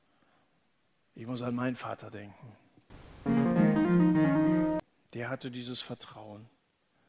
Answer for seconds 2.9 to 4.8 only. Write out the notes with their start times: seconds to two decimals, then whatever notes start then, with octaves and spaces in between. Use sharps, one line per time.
3.26 C#3 F3 A#3
3.37 C#3
3.45 F3
3.55 D#3 F3 G#3
3.76 D#4
3.85 F3 F4
4.00 D#4
4.14 D#3 D#4
4.25 C#4
4.35 D#4
4.44 F3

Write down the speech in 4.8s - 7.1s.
Der hatte dieses Vertrauen